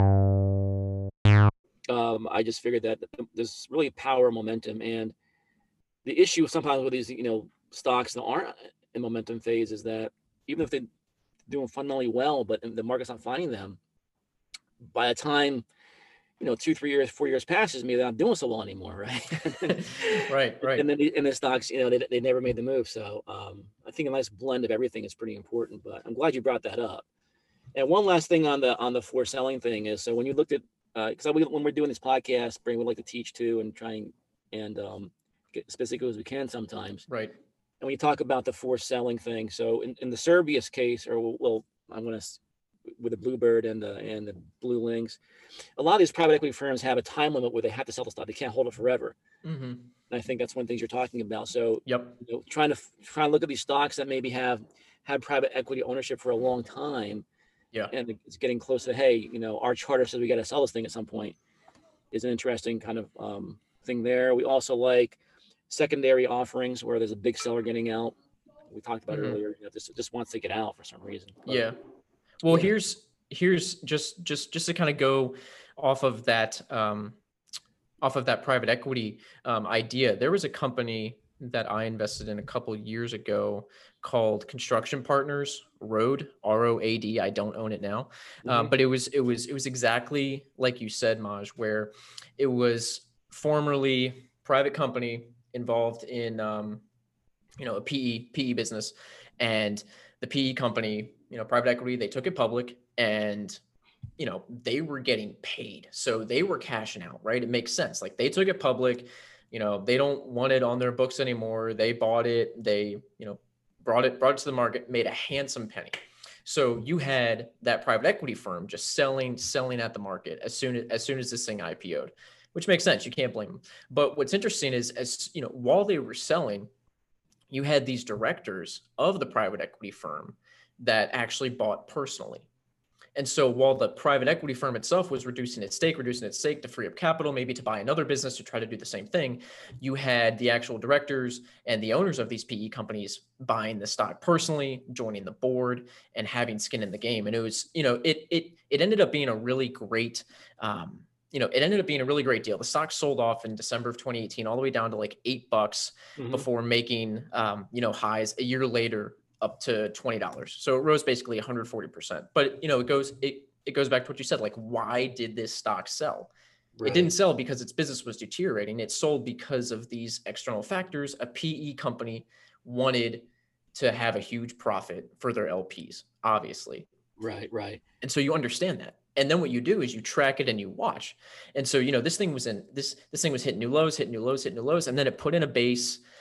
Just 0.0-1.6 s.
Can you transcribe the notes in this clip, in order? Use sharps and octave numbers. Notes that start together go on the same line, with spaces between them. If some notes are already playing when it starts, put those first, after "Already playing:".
Already playing: G2
G#2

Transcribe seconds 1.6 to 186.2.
um, I just figured that there's really power momentum, and the issue sometimes with these, you know, stocks that aren't in momentum phase is that even if they're doing fundamentally well, but the market's not finding them, by the time you know two, three years, four years passes, maybe they're not doing so well anymore, right? right right and then the, and the stocks, you know, they, they never made the move. So um, I think a nice blend of everything is pretty important. But I'm glad you brought that up. And one last thing on the on the for selling thing is so when you looked at because uh, when we're doing this podcast, Brian would like to teach too and trying and um, get as specific as we can sometimes. right And when you talk about the for selling thing, so in, in the Cerberus case, or well, I'm going to with the Bluebird and the and the BlueLinx, a lot of these private equity firms have a time limit where they have to sell the stock; they can't hold it forever. hmm And I think that's one of the things you're talking about. So yep you know, trying to try and look at these stocks that maybe have had private equity ownership for a long time. Yeah. And it's getting close to, hey, you know, our charter says we got to sell this thing at some point is an interesting kind of um, thing there. We also like secondary offerings where there's a big seller getting out. We talked about Mhm. earlier. You know, just just wants to get out for some reason. But- yeah. Well, Yeah. here's here's just just just to kind of go off of that um, off of that private equity um, idea. There was a company that I invested in a couple years ago called Construction Partners Road R O A D. I don't own it now, um, Mhm. but it was it was it was exactly like you said, Maj, where it was formerly private company involved in um, you know a PE PE business, and the PE company, you know, private equity, they took it public and you know they were getting paid. So they were cashing out right? It makes sense. Like they took it public. You know they don't want it on their books anymore. They bought it. They you know brought it brought it to the market made a handsome penny. So you had that private equity firm just selling selling at the market as soon as, as soon as this thing ipo'd which makes sense. You can't blame them. But what's interesting is as you know while they were selling you had these directors of the private equity firm that actually bought personally and so while the private equity firm itself was reducing its stake, reducing its stake to free up capital, maybe to buy another business to try to do the same thing, you had the actual directors and the owners of these PE companies buying the stock personally, joining the board, and having skin in the game. And it was, you know, it it it ended up being a really great um, you know, it ended up being a really great deal. The stock sold off in December of 2018, all the way down to like eight bucks Mhm. before making, um, you know, highs a year later up to twenty dollars. So it rose basically 140 percent. But you know, it goes it it goes back to what you said. Like, why did this stock sell? Right. It didn't sell because its business was deteriorating. It sold because of these external factors. A PE company wanted to have a huge profit for their LPs, obviously. Right. Right. And so you understand that. And then what you do is you track it and you watch. And so, you know, this thing was in this this thing was hitting new lows, hitting new lows, hitting new lows, and then it put in a base